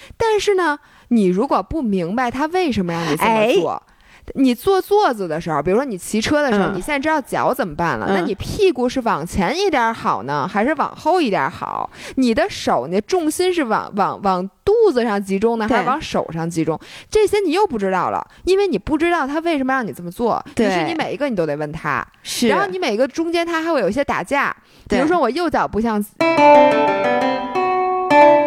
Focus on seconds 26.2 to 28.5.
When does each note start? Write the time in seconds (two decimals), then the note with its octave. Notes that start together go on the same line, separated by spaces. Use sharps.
26.21 E4
26.37 D4
26.54 C4
26.71 A3
26.88 G3
27.04 B3
27.21 C4
27.55 F#4
28.10 D4
28.21 E4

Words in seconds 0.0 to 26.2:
但是呢，你如果不明白他为什么让你这么哎做。你坐坐子的时候，比如说你骑车的时候，嗯你现在知道脚怎么办了，嗯那你屁股是往前一点好呢，还是往后一点好？你的手，你的重心是往往往肚子上集中呢，还是往手上集中？这些你又不知道了，因为你不知道他为什么让你这么做，于对是你每一个你都得问他。是然后你每个中间他还会有一些打架，比如说我右脚不向